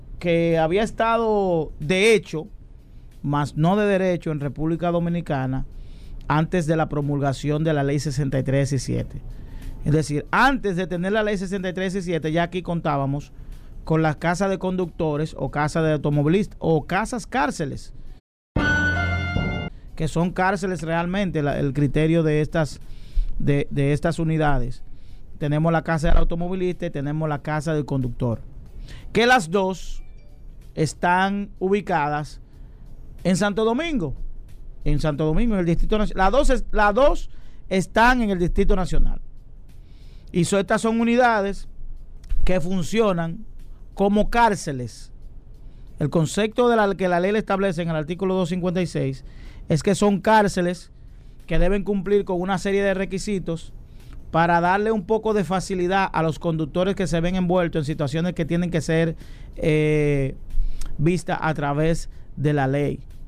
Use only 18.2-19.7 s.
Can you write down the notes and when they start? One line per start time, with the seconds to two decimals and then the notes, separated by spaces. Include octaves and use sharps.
18.56 F1 G3 D4 F#6
18.94 F5
19.35 D#1 F#3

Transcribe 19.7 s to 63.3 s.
que son cárceles realmente, el criterio de estas, de, de estas unidades. Tenemos la casa del automovilista y tenemos la casa del conductor. Que las dos están ubicadas en Santo Domingo. En Santo Domingo, en el Distrito Nacional. Las dos, las dos están en el Distrito Nacional. Y estas son unidades que funcionan como cárceles. El concepto de la que la ley le establece en el artículo 256 es que son cárceles que deben cumplir con una serie de requisitos para darle un poco de facilidad a los conductores que se ven envueltos en situaciones que tienen que ser eh, vistas a través de la ley.